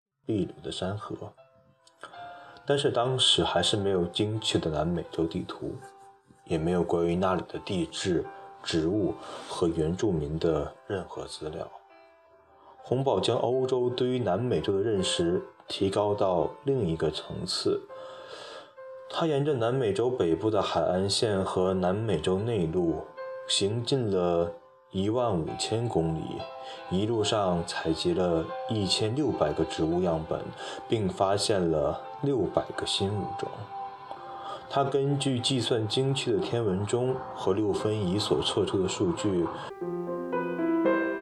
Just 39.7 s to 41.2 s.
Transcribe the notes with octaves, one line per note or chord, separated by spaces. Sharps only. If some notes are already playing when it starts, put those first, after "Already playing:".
Already playing: G4
F3
C4
F3 B4
E4
G3 C5